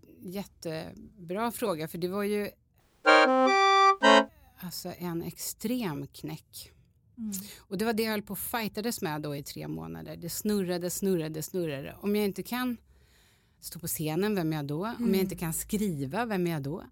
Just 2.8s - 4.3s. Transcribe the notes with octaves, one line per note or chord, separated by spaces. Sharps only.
D#4 A#4 C5 C#5 G5 F6
C4
G4 D6
A3 C#4 C5 A#5 B5 G6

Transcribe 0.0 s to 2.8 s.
jättebra fråga för det var ju